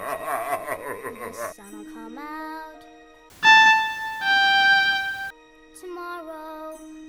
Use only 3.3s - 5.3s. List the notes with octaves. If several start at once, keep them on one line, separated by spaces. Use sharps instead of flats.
A5
G5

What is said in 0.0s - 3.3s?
Sun'll come out